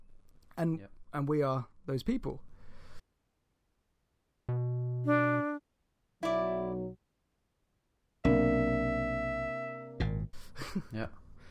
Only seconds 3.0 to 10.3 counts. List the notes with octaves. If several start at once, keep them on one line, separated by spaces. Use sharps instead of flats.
B2
D4
B1 F#3 E4 D5
B1 C3 A#3 D4 E5
G#1 A#2